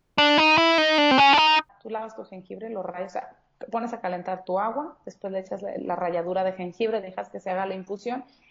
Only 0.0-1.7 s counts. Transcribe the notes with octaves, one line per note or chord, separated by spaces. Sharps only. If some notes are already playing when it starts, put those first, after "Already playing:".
D4
D#4
E4
D#4
D4
C4
C#4
D4
D#4